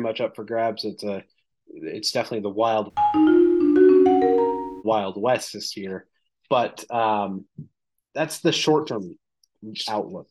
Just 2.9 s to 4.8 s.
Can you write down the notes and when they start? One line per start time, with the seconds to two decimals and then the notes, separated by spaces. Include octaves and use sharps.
2.97 G#5
3.14 D#4
3.27 F4
3.60 D4
3.76 F#4
3.89 C#4
4.06 F#5
4.22 A#4
4.38 A#5